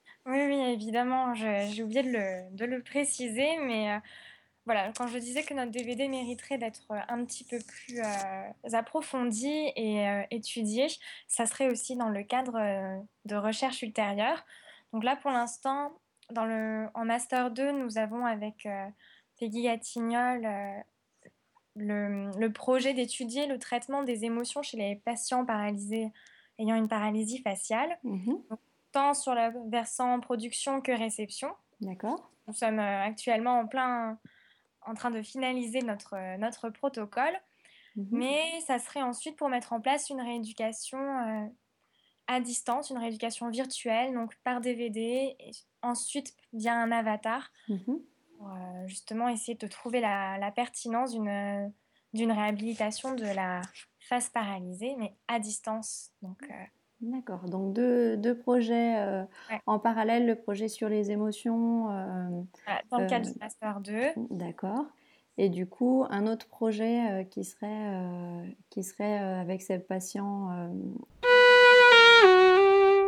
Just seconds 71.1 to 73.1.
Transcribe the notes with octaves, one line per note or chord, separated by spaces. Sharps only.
B4
A#4
F#4
G4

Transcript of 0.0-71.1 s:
Oui, oui, évidemment. J'ai oublié de le, préciser, mais voilà, quand je disais que notre DVD mériterait d'être un petit peu plus approfondi et étudié, ça serait aussi dans le cadre de recherche ultérieure. Donc là, pour l'instant, dans le, en Master 2, nous avons avec euh, Peggy Gatignol euh, le, le, projet d'étudier le traitement des émotions chez les patients paralysés ayant une paralysie faciale, mhm. tant sur le versant production que réception. D'accord. Nous sommes euh, actuellement en plein en train de finaliser notre, notre protocole, mhm. mais ça serait ensuite pour mettre en place une rééducation à distance, une rééducation virtuelle, donc par DVD, et ensuite via un avatar, mhm. pour euh, justement essayer de trouver la, pertinence d'une, d'une réhabilitation de la face paralysée, mais à distance. Donc, euh, D'accord, donc deux, deux projets euh, en parallèle, le projet sur les émotions. dans le cadre du Master 2. D'accord. Et du coup, un autre projet qui serait, qui serait avec ces patients